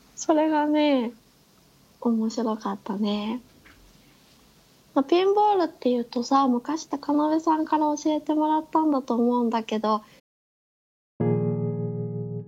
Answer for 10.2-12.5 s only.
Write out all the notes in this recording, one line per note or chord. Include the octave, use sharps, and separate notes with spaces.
A#2 D#3 F3 A#3 G#4